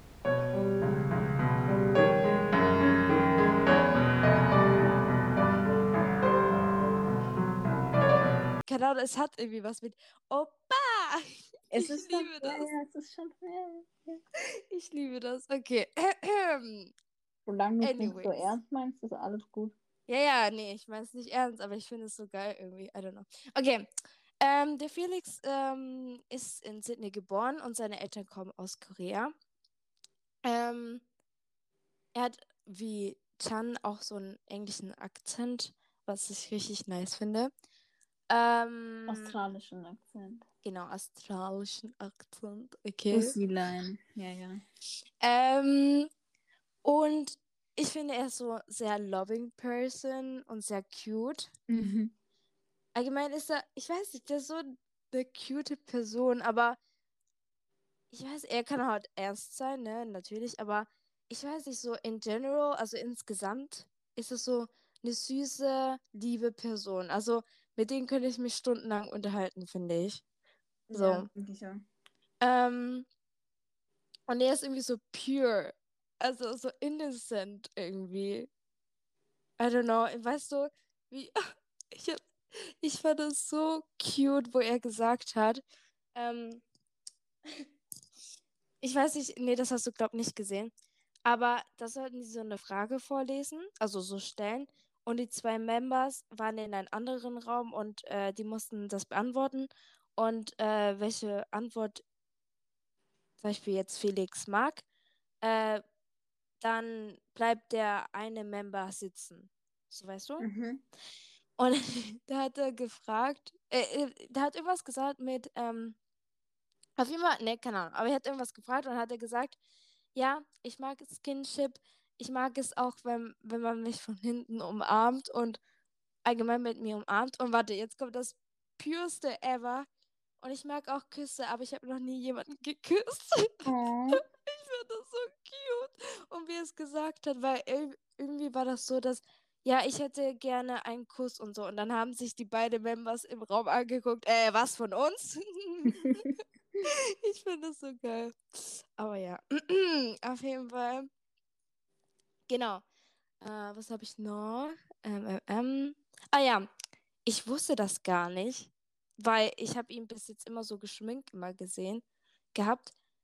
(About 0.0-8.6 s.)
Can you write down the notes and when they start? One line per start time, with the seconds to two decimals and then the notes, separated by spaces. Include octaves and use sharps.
0.25 B2 C#5
0.53 G3
0.82 C#2
1.11 C#2
1.39 B2
1.67 G3
1.95 D#3 C#5
2.24 G#3
2.53 F#2
2.81 C#4
3.09 D#3
3.38 G#3
3.66 E2 C#5
3.95 B2
4.23 F1 D#5
4.52 G3 D5
4.80 E2
5.08 B2
5.37 G2 D5
5.65 D3
5.94 A1
6.22 G3 C5
6.51 G2
6.80 D3
7.07 B2
7.37 F#3
7.65 C2
7.93 C2 D5
8.01 C#5
8.09 D5
8.21 B2